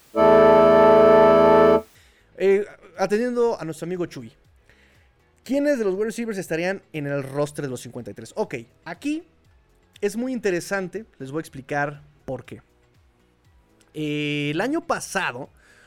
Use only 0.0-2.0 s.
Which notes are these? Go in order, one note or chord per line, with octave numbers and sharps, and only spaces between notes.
E2 A3 E4 A4 D5